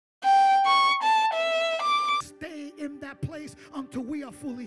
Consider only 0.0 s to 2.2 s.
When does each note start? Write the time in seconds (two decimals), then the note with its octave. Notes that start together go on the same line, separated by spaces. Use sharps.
0.24 G5
0.66 C#6
1.03 A5
1.34 E5
1.82 D6